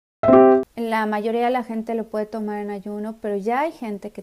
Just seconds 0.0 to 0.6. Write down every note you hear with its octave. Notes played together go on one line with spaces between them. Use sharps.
C4 G4 E5